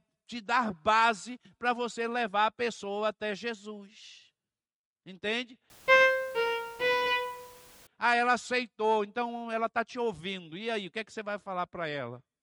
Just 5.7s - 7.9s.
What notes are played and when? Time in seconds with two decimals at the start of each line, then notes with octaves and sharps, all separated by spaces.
5.88 C5
6.35 A#4
6.81 B4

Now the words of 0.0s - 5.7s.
te dar base para você levar a pessoa até Jesus. Entende?